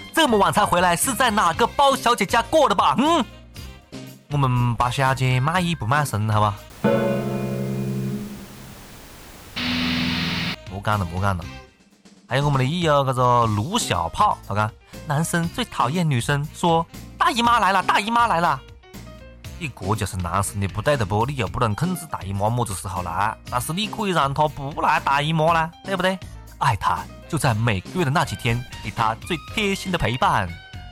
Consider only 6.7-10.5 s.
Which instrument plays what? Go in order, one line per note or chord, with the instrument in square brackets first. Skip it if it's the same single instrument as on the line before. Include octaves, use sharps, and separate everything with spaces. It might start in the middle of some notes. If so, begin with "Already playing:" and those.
[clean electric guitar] C2 G#3 F4 [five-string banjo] A3 B4 C#5
[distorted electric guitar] B1 E2